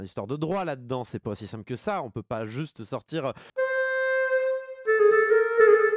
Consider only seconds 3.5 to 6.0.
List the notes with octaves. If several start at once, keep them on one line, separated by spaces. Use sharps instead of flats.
C5
A4
G#4
A4
A#4
A4
G#4
A4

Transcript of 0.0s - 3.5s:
d'histoires de droit là-dedans. C'est pas aussi simple que ça. On peut pas juste sortir